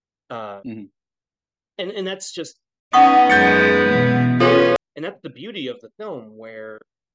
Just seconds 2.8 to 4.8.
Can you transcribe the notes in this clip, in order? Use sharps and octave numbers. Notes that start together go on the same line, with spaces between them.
B3 C#4 D#4 F#5 C#6 D#6
F#2 G#3 D#4 G6 A6 C#7
B2 E3
C#4 F4 G#4 A4 B4